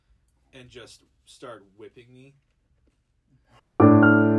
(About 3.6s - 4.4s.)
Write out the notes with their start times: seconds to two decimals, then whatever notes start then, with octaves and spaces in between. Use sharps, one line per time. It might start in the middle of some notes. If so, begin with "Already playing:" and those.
3.80 A2 A3 D4 D6
4.03 F6